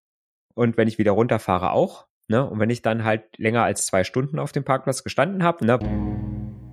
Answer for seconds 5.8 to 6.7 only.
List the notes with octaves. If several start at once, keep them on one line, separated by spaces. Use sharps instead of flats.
B1 G#2